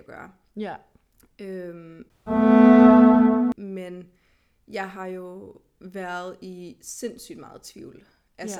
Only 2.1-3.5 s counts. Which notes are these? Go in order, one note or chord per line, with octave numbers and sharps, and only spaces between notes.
A3 B3